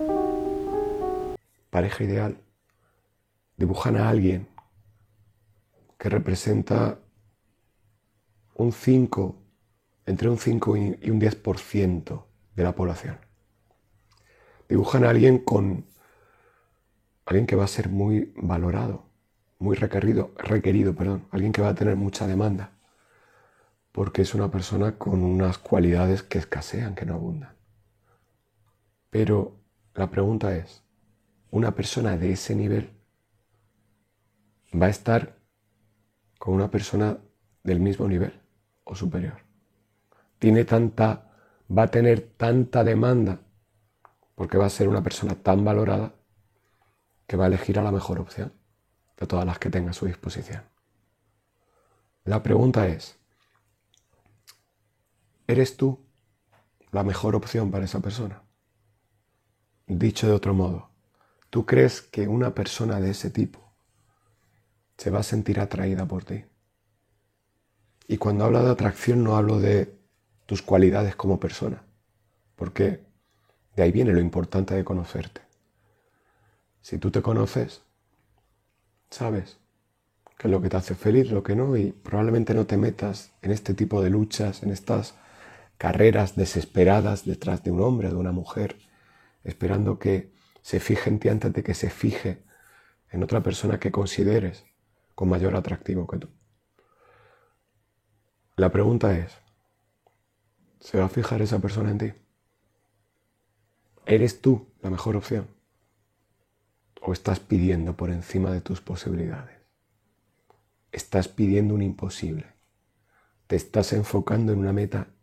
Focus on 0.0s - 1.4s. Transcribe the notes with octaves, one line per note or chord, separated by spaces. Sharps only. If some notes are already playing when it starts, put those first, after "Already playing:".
Already playing: D#4
G4
F#4
G4
G4
G#4
F#4